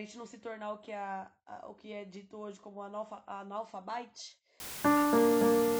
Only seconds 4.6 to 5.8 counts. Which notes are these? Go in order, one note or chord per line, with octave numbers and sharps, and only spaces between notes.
D4
A#3
A#3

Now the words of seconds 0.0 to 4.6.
gente não se tornar o que, é, o que é dito hoje como analfa, analfabete,